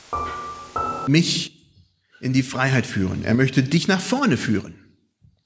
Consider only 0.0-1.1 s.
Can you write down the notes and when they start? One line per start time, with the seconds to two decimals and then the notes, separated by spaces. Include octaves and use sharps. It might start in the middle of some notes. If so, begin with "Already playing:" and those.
0.13 D6
0.76 E6